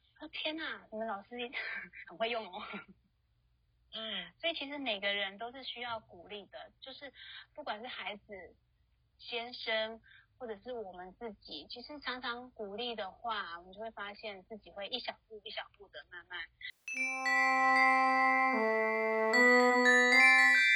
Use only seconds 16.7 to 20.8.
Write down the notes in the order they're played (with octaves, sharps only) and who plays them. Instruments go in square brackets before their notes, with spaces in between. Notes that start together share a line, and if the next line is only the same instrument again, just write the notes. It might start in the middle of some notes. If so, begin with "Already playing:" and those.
[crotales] E7
[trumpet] C4 [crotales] D7
[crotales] B6
C7
C7
[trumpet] A3
[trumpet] B3 [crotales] B6
[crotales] B6
[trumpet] B3
[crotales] A6
[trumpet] C4 [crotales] C7
[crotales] D7
C7
B6
G6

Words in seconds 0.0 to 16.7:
他说天呐，你们老师很会用哦。嗯，所以其实每个人都是需要鼓励的，就是不管是孩子、先生，或者是我们自己，其实常常鼓励的话，我们就会发现自己会一小步一小步的慢慢